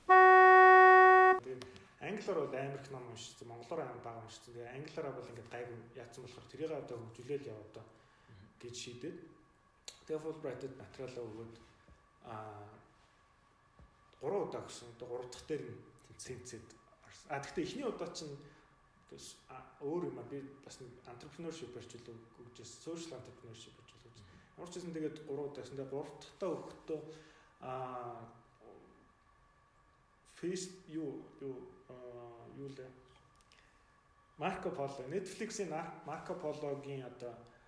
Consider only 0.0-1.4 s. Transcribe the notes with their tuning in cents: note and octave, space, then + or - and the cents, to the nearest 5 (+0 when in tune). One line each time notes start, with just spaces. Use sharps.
F#4 +15